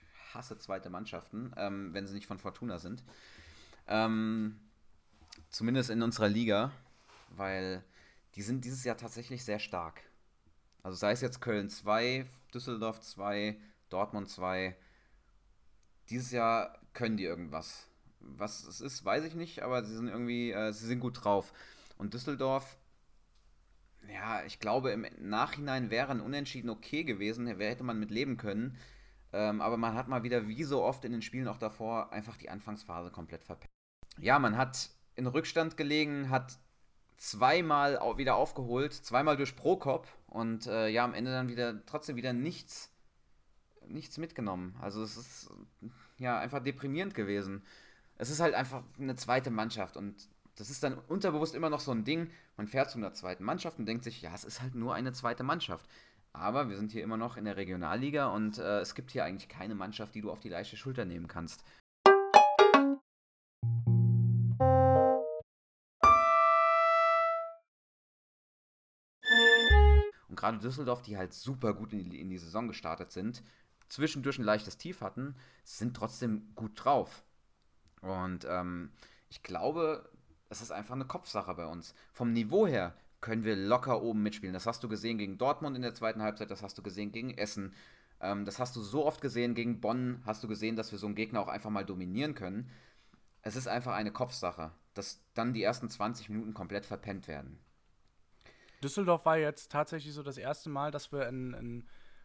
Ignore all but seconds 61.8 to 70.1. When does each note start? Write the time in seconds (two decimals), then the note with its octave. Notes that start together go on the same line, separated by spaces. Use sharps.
62.06 G4
62.34 D5 G#5
62.59 G4 G#4 A#4
62.74 C#4
63.63 A#2
63.87 A#2 F#3
64.60 F#2 C3 C4
64.95 A#4 D#5
66.03 E5 D6
69.27 A#3 A6
69.70 C#2 G#4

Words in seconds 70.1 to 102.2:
Und gerade Düsseldorf, die halt super gut in die, in die Saison gestartet sind, zwischendurch ein leichtes Tief hatten, sind trotzdem gut drauf. Und ähm, ich glaube, es ist einfach eine Kopfsache bei uns. Vom Niveau her können wir locker oben mitspielen. Das hast du gesehen gegen Dortmund in der zweiten Halbzeit, das hast du gesehen gegen Essen. Ähm, das hast du so oft gesehen gegen Bonn, hast du gesehen, dass wir so einen Gegner auch einfach mal dominieren können. Es ist einfach eine Kopfsache, dass dann die ersten 20 Minuten komplett verpennt werden. Düsseldorf war jetzt tatsächlich so das erste Mal, dass wir in, in